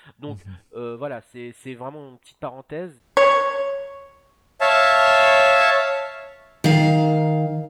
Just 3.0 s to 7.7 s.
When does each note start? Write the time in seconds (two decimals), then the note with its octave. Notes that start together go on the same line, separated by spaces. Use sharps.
3.17 C#5
4.61 C#5 E5 F5 A5
6.64 D#3 F5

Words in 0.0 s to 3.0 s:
Donc mhm. euh, voilà, c'est vraiment une petite parenthèse.